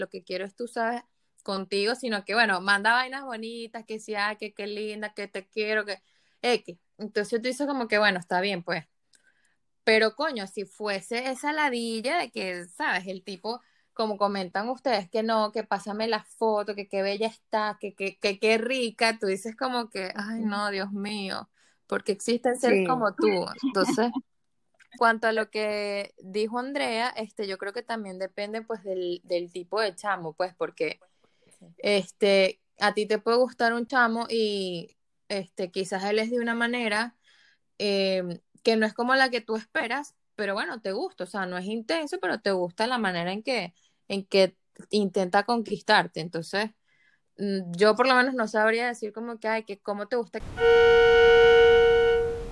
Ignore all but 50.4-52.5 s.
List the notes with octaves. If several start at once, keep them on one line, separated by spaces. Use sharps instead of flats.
A#4 F#5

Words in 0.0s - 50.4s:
lo que quiero es tú sabes contigo, sino que, bueno, manda vainas bonitas, que sea, que qué linda, que te quiero, que X. Entonces tú dices como que, bueno, está bien, pues. Pero coño, si fuese esa ladilla de que, ¿sabes? El tipo, como comentan ustedes, que no, que pásame la foto, que qué bella está, que qué que, qué rica, tú dices como que, ay, no, Dios mío, porque existen seres Sí. como tú. Entonces, cuanto a lo que dijo Andrea, este, yo creo que también depende pues del, del tipo de chamo, pues, porque este, a ti te puede gustar un chamo y este, quizás él es de una manera eh, que no es como la que tú esperas, pero bueno, te gusta, o sea, no es intenso, pero te gusta la manera en que, en que intenta conquistarte. Entonces, mm, yo por lo menos no sabría decir como que, ay, que cómo te gusta